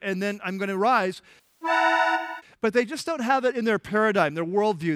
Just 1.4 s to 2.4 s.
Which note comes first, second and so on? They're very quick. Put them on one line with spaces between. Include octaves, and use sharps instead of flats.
E4 A5 F#5 A#5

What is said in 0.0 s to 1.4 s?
And then I'm going to rise.